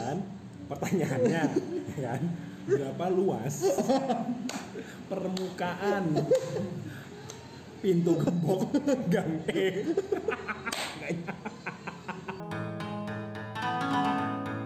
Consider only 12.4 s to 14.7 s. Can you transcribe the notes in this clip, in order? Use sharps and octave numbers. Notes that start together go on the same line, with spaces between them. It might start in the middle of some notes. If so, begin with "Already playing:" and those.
Already playing: E3 G#3
A2
G#3
A2
A2
A3
E3 B3
C#4
G#3 B3
A3
A2
A2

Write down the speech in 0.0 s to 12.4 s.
kan? Pertanyaannya, ya kan? Berapa luas permukaan pintu gembok gang E?